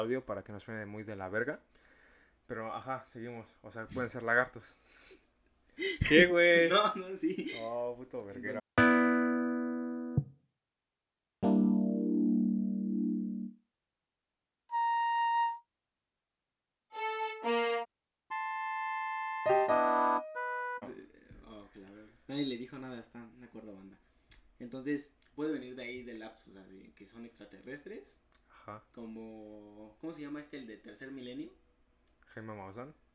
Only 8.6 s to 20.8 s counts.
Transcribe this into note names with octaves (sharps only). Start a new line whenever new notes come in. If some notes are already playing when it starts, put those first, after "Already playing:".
B3 E4 D5
G3 A#3 D4 E4
A#5
A4
A#3
A5 C6
G4 D#5
B3 D4 E4 D#5
B4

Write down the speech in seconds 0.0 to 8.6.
audio para que no suene muy de la verga. Pero, ajá, seguimos. O sea, pueden ser lagartos. ¿Qué, güey? No, no, sí. Oh, puto verguero.